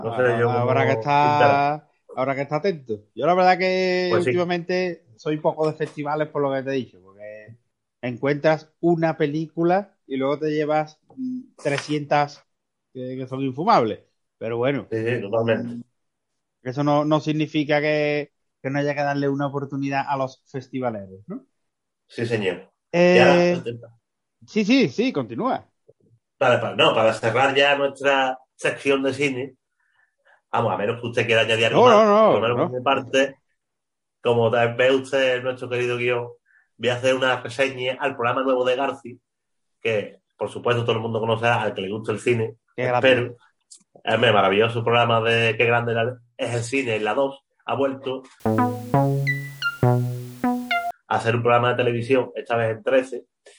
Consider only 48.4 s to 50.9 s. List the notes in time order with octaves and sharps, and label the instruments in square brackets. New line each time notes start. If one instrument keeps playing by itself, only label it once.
[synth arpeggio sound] A2
B3
C#3
B6
F6
B2
B3
F5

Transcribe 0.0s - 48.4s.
No sé yo cómo ahora que está, ahora que está atento. Yo la verdad que Pues sí. últimamente soy poco de festivales por lo que te he dicho, porque encuentras una película y luego te llevas mm, 300 que, que son infumables. Pero bueno, Sí, sí, totalmente. eso no, no significa que, que no haya que darle una oportunidad a los festivaleros, ¿no? Sí, señor. Eh, Ya, sí, sí, sí, continúa. Para, no, para cerrar ya nuestra sección de cine, vamos, a menos que usted quiera añadir algo No, más, no, no, por menos no. mi parte, como tal ve usted nuestro querido guion, voy a hacer una reseña al programa nuevo de Garci, que por supuesto todo el mundo conocerá al que le gusta el cine, Qué pero es maravilloso programa de Qué grande era- es el cine en la 2, ha vuelto